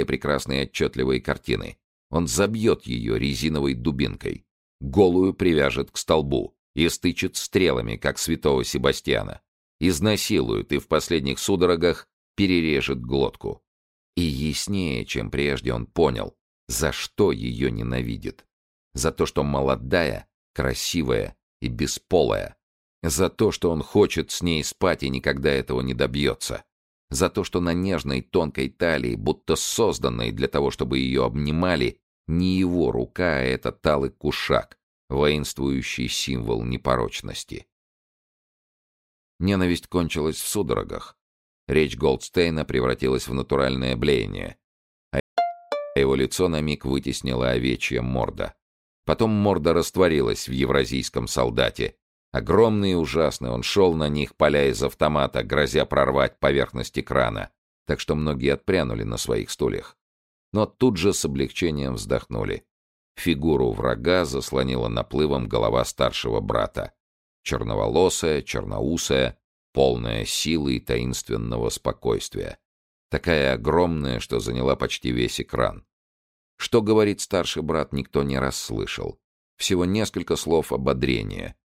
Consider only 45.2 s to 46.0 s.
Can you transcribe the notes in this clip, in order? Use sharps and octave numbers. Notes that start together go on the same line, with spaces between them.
F5
D5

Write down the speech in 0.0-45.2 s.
прекрасные отчетливые картины. Он забьет ее резиновой дубинкой, голую привяжет к столбу и стычет стрелами, как святого Себастьяна. Изнасилует и в последних судорогах перережет глотку. И яснее, чем прежде, он понял, за что ее ненавидит. За то, что молодая, красивая и бесполая. За то, что он хочет с ней спать и никогда этого не добьется. За то, что на нежной тонкой талии, будто созданной для того, чтобы ее обнимали, не его рука, а это талый кушак, воинствующий символ непорочности. Ненависть кончилась в судорогах. Речь Голдстейна превратилась в натуральное блеяние, а